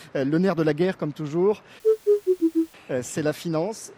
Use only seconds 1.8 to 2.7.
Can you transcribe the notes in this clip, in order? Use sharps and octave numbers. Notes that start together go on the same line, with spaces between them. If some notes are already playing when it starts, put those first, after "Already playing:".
A4
G#4
F#4
E4
E4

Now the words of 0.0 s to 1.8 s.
Euh, le nerf de la guerre, comme toujours,